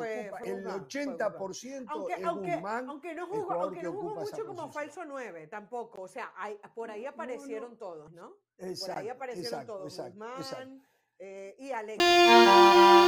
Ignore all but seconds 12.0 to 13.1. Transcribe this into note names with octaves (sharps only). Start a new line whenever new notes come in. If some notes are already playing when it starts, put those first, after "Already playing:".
Already playing: F4
A#3
G3
G3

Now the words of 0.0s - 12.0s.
fue, ocupa fue el Guzmán, fue 80% Aunque, es aunque, Guzmán. aunque no jugó, aunque no mucho como falso 9, tampoco. O sea, hay- por ahí aparecieron todos, ¿no? por ahí Exacto, aparecieron exacto, todos. exacto, Guzmán exacto. eh, y Alexis.